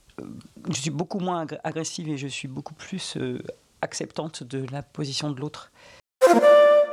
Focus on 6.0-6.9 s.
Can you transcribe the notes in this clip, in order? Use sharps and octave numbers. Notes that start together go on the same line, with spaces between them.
C5
F4
A#3
D5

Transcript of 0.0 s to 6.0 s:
je suis beaucoup moins agressive et je suis beaucoup plus acceptante de la position de l'autre.